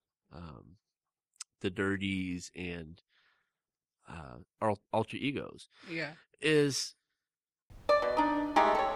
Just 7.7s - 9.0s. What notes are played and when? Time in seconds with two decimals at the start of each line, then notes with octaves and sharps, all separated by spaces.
7.89 D5
8.02 B2
8.17 D4 D#4
8.56 G#3 A3 D#4 G4
8.75 A4 C#5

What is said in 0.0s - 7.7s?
um, the dirties and, uh, alter egos Yeah. is